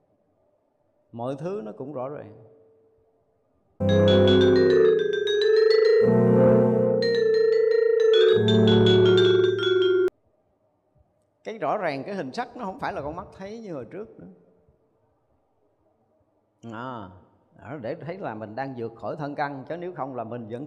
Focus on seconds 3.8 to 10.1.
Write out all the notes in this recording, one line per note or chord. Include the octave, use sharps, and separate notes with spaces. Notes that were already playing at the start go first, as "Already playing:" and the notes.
Already playing: G2 E3 G3 C4
G#4
F#4
F#4
G4
A#4
A4
G#4
G4
G4
G#4
A4
A#4
B4
A#4
B2 F#3 A3 C4
A#4
A4
A#4
B4
A#4
A4
F#4
G4
A2 F#3 A3 G#4
G4
F#4
F#4
F4
G4
F#4
G4
F4
F#4
F4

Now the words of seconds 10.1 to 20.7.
Cái rõ ràng cái hình sắc nó không phải là con mắt thấy như hồi trước nữa. À, để thấy là mình đang vượt khỏi thân căn chứ nếu không là mình vẫn